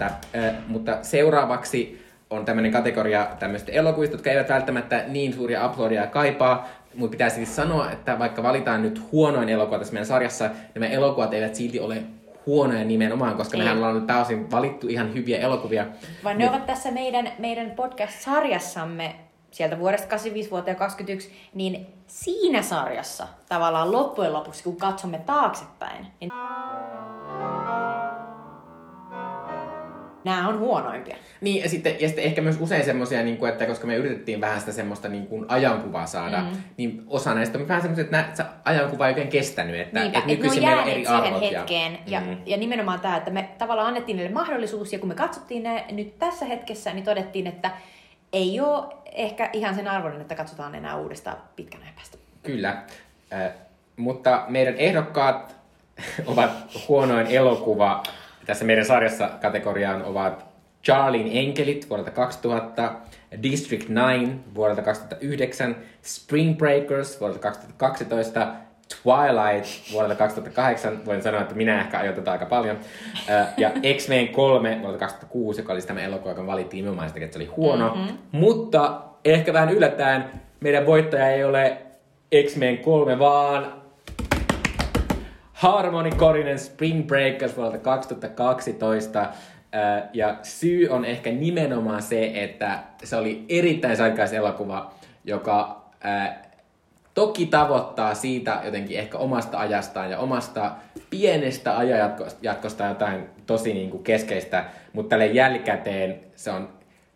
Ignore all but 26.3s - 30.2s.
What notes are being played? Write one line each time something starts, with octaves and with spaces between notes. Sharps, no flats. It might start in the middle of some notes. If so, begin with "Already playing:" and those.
Already playing: B3 B4
C4
A#2
A3
D2
G4
F#3 G#4
A4
C#3 A#3 A#4
A3
D2
E2
E2
F#3
C#3 B3 B4
E2
D#4 D#5
E2
G2